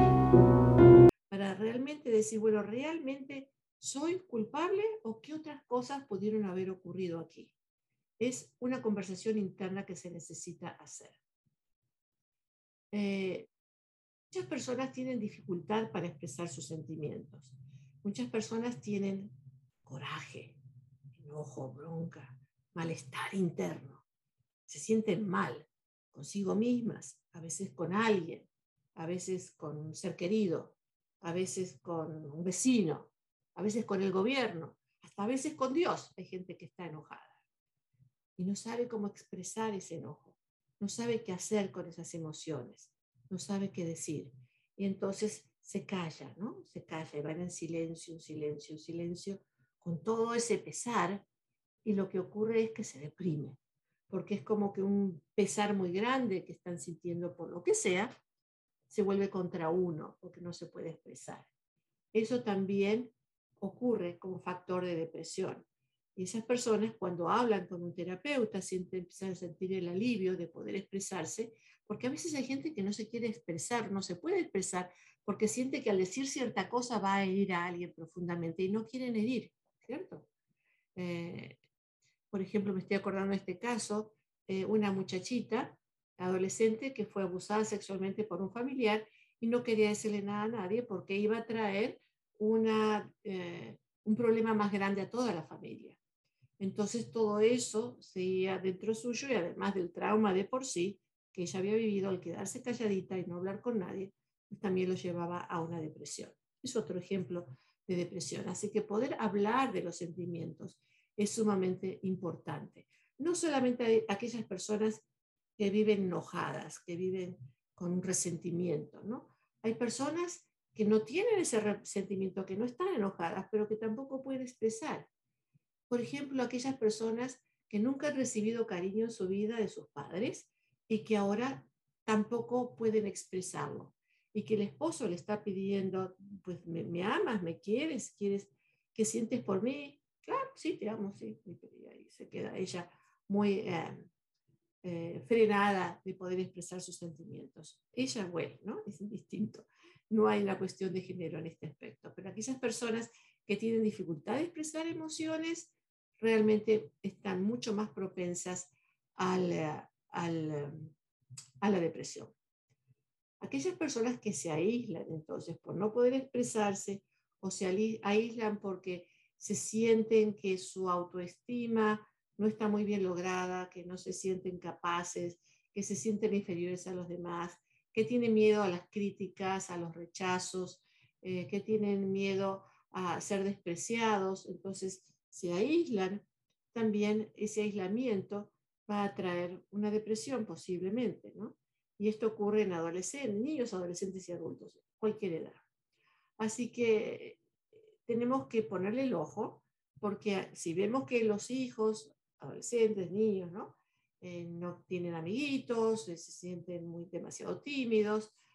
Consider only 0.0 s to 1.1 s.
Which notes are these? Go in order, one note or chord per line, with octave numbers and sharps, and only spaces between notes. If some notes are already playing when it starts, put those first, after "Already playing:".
Already playing: C2 F#4
B2 F#3
C2 F4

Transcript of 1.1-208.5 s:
para realmente decir, bueno, ¿realmente soy culpable o qué otras cosas pudieron haber ocurrido aquí? Es una conversación interna que se necesita hacer. Eh, muchas personas tienen dificultad para expresar sus sentimientos. Muchas personas tienen coraje, enojo, bronca, malestar interno. Se sienten mal consigo mismas, a veces con alguien, a veces con un ser querido, a veces con un vecino, a veces con el gobierno, hasta a veces con Dios. Hay gente que está enojada y no sabe cómo expresar ese enojo, no sabe qué hacer con esas emociones, no sabe qué decir. Y entonces se calla, ¿no? Se calla y van en silencio, en silencio, en silencio, con todo ese pesar y lo que ocurre es que se deprime, porque es como que un pesar muy grande que están sintiendo por lo que sea, se vuelve contra uno, porque no se puede expresar. Eso también ocurre como factor de depresión. Y esas personas cuando hablan con un terapeuta sienten, empiezan a sentir el alivio de poder expresarse, porque a veces hay gente que no se quiere expresar, no se puede expresar, porque siente que al decir cierta cosa va a herir a alguien profundamente y no quieren herir, ¿cierto? Eh, por ejemplo, me estoy acordando de este caso, eh, una muchachita adolescente que fue abusada sexualmente por un familiar y no quería decirle nada a nadie porque iba a traer una, eh, un problema más grande a toda la familia. Entonces todo eso seguía dentro suyo y además del trauma de por sí que ella había vivido al quedarse calladita y no hablar con nadie, pues también lo llevaba a una depresión. Es otro ejemplo de depresión. Así que poder hablar de los sentimientos es sumamente importante. No solamente aquellas personas que viven enojadas, que viven con un resentimiento, ¿no? Hay personas que no tienen ese resentimiento, que no están enojadas, pero que tampoco pueden expresar. Por ejemplo, aquellas personas que nunca han recibido cariño en su vida de sus padres y que ahora tampoco pueden expresarlo. Y que el esposo le está pidiendo, pues me, amas, me quieres, quieres, ¿qué sientes por mí? Sí, amo, sí. Y ahí se queda ella muy eh, eh, frenada de poder expresar sus sentimientos. Ella, bueno, ¿no? Es distinto. No hay una cuestión de género en este aspecto, pero aquellas personas que tienen dificultad de expresar emociones realmente están mucho más propensas al, eh, a la depresión. Aquellas personas que se aíslan entonces por no poder expresarse o se aíslan porque se sienten que su autoestima no está muy bien lograda, que no se sienten capaces, que se sienten inferiores a los demás, que tienen miedo a las críticas, a los rechazos, eh, que tienen miedo a ser despreciados, entonces se aíslan, también ese aislamiento va a traer una depresión posiblemente, ¿no? Y esto ocurre en adolescentes, niños, adolescentes y adultos, cualquier edad. Así que tenemos que ponerle el ojo, porque si vemos que los hijos, adolescentes, niños, ¿no? Eh, tienen amiguitos, se sienten muy demasiado tímidos,